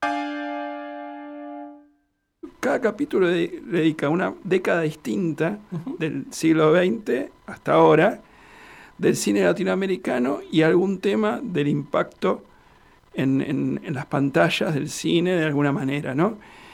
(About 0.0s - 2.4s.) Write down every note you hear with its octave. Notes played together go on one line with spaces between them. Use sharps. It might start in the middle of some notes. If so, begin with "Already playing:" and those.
D4 D5 F5 G#5 D6 G6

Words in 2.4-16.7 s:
cada capítulo dedica una década distinta del siglo XX hasta ahora, del cine latinoamericano y algún tema del impacto en, las pantallas del cine de alguna manera, ¿no?